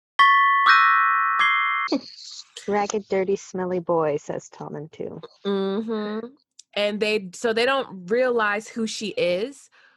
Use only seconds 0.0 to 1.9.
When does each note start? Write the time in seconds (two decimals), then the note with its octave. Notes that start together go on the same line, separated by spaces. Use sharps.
0.19 C#6 A6 B6 G7
0.66 D6 E6 F#6 G6 A#6 D#7
1.39 D6 G#6 C7 G7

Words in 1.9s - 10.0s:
Ragged, dirty, smelly boy, says Tommen too. Mm-hmm. And they so they don't realize who she is,